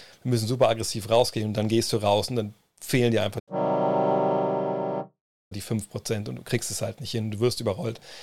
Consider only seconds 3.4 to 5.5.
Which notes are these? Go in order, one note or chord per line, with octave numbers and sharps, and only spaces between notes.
C3 D#3 F#3 G3